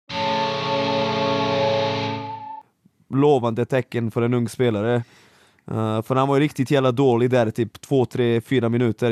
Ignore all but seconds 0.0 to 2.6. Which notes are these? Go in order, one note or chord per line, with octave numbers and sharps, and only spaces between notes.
A2 C#3 F3 A3 C#4 A5